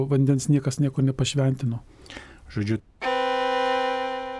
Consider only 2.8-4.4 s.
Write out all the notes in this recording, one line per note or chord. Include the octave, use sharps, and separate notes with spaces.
C4 B4